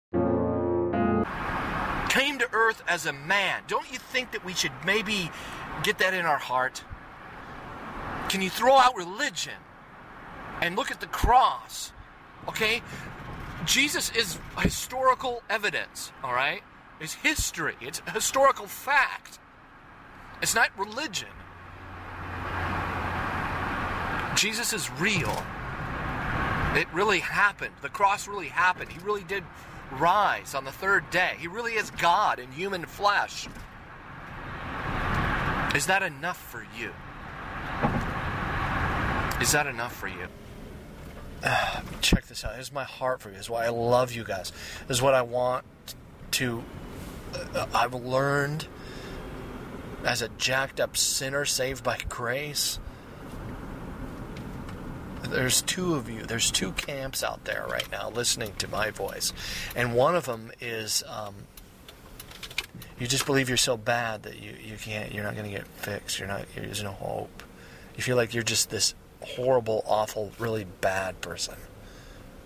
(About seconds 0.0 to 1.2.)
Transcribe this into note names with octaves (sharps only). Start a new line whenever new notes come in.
F2 A#2 F3 C#4
F2 A#2 G#3 F4 G#4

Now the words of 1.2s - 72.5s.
came to earth as a man. Don't you think that we should maybe get that in our heart? Can you throw out religion and look at the cross? Okay? Jesus is historical evidence, all right? It's history, it's historical fact. It's not religion. Jesus is real. It really happened. The cross really happened. He really did rise on the third day. He really is God in human flesh. Is that enough for you? Is that enough for you? Uh, check this out. This is my heart for you. This is why I love you guys. This is what I want to. Uh, I've learned as a jacked up sinner saved by grace there's two of you. There's two camps out there right now listening to my voice, and one of them is um, you just believe you're so bad that you, you can't. You're not going to get fixed. You're not. There's no hope. You feel like you're just this horrible, awful, really bad person,